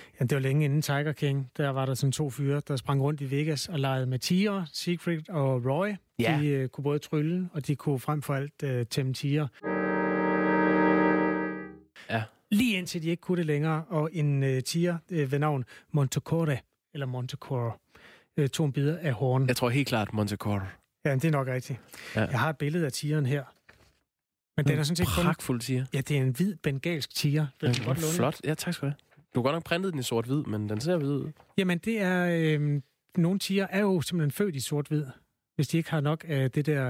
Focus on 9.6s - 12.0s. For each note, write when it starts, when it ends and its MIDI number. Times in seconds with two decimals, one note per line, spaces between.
9.63 11.85 39
9.63 11.85 50
9.63 11.85 54
9.63 11.85 63
9.63 11.85 67
9.63 11.85 68